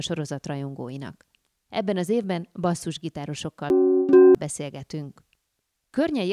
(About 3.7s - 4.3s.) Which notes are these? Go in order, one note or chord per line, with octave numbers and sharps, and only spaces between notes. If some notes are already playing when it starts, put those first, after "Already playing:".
Already playing: C#4 F#4
C#4 F#4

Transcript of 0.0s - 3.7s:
sorozat rajongóinak. Ebben az évben basszusgitárosokkal